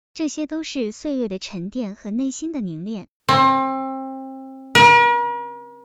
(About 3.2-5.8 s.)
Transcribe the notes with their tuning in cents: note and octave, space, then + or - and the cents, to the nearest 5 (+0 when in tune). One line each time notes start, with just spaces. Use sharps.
C4 +30
A#4 +45